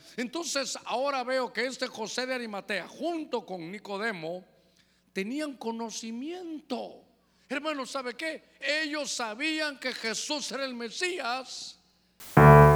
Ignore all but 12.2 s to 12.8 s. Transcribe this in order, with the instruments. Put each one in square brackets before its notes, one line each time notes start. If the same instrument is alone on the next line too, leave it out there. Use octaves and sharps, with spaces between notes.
[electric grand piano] D2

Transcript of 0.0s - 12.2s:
Entonces ahora veo que este José de Arimatea, junto con Nicodemo, tenían conocimiento. Hermano, ¿sabe qué? Ellos sabían que Jesús era el Mesías,